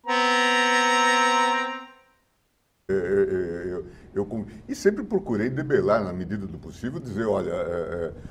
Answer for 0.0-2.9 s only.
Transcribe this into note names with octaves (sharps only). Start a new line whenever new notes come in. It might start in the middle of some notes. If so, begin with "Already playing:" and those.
B3 C4 A#5